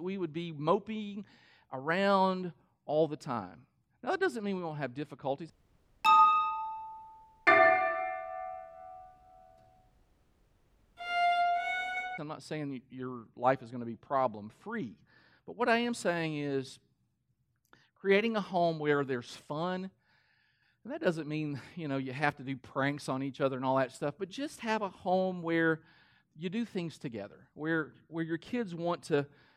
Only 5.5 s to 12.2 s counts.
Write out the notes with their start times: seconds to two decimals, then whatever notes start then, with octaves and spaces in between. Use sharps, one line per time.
6.05 A5 D#6
7.47 E5 F#5 D6 A6 C7 D7
11.00 F5
11.57 F#5